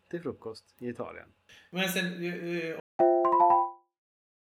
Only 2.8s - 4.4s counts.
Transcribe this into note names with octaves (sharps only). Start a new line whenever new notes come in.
F4 C5 E5 G5
C6
B5
F5 A5
G5 B5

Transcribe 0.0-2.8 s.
till frukost i Italien. Men sen, eh,